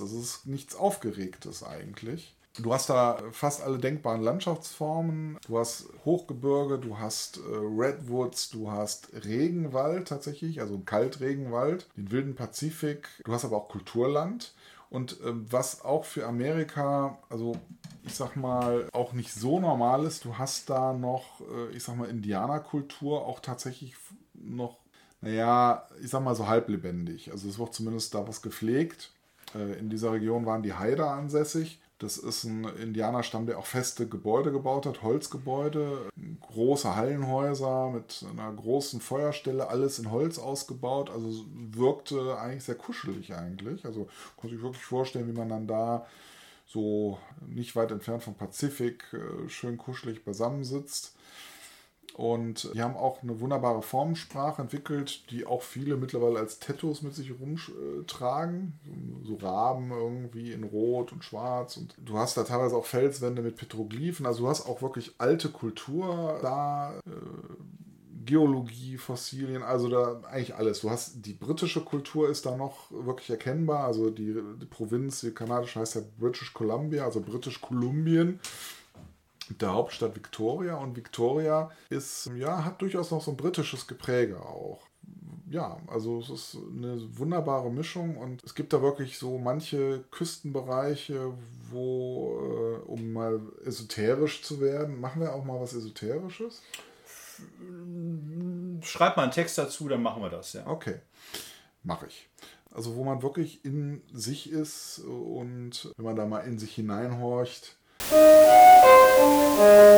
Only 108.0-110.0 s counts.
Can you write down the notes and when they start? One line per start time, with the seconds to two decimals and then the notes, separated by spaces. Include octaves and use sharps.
108.12 D#4
108.47 F#5
108.85 C5
109.20 D4
109.56 G#3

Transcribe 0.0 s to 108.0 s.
Also es ist nichts Aufgeregtes eigentlich. Du hast da fast alle denkbaren Landschaftsformen. Du hast Hochgebirge, du hast äh, Redwoods, du hast Regenwald tatsächlich, also Kaltregenwald, den wilden Pazifik. Du hast aber auch Kulturland. Und ähm, was auch für Amerika, also ich sag mal, auch nicht so normal ist, du hast da noch, äh, ich sag mal, Indianerkultur auch tatsächlich noch, naja, ich sag mal so halblebendig. Also es wird zumindest da was gepflegt. Äh, in dieser Region waren die Haider ansässig. Das ist ein Indianerstamm, der auch feste Gebäude gebaut hat, Holzgebäude, große Hallenhäuser mit einer großen Feuerstelle, alles in Holz ausgebaut. Also wirkte eigentlich sehr kuschelig eigentlich. Also konnte ich wirklich vorstellen, wie man dann da so nicht weit entfernt vom Pazifik äh, schön kuschelig beisammensitzt. Und die haben auch eine wunderbare Formensprache entwickelt, die auch viele mittlerweile als Tattoos mit sich rumtragen. So Raben irgendwie in Rot und Schwarz. Und du hast da teilweise auch Felswände mit Petroglyphen. Also du hast auch wirklich alte Kultur da. Äh, Geologie, Fossilien, also da eigentlich alles. Du hast die britische Kultur ist da noch wirklich erkennbar. Also die, die Provinz, die kanadische heißt ja British Columbia, also British Kolumbien der Hauptstadt Victoria und Victoria ist, ja, hat durchaus noch so ein britisches Gepräge auch. Ja, also es ist eine wunderbare Mischung und es gibt da wirklich so manche Küstenbereiche, wo, äh, um mal esoterisch zu werden, machen wir auch mal was Esoterisches? Schreib mal einen Text dazu, dann machen wir das, ja. Okay, mache ich. Also wo man wirklich in sich ist und wenn man da mal in sich hineinhorcht,